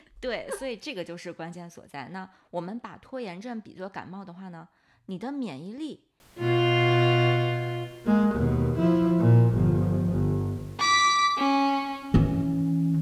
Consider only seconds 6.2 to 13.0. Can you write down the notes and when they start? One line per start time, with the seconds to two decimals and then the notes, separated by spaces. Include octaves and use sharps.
6.39 B2 F4
8.05 G#3 A#3
8.35 D#2 B2
8.78 F3 E4
9.18 A#2
9.54 G1 F3
10.11 G1
10.80 D6 B6
11.38 C#4
12.14 E3 C#4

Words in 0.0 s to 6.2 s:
对，所以这个就是关键所在。那我们把拖延症比作感冒的话呢，你的免疫力。